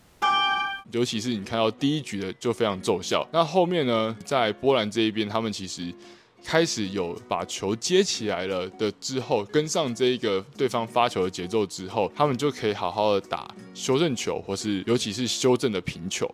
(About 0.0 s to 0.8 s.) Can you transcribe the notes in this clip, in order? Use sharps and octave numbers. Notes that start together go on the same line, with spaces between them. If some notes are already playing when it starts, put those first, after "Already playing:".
G5 G#5 D6 G6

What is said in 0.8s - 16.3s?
尤其是你看到第一局的就非常奏效。那后面呢，在波兰这一边，他们其实。开始有把球接起来了的之后，跟上这一个对方发球的节奏之后，他们就可以好好的打修正球，或是尤其是修正的平球。